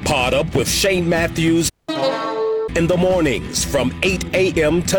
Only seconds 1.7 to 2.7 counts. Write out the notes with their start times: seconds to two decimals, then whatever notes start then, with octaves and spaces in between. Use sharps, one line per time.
1.88 D#4
1.95 C3
2.02 C4
2.09 A3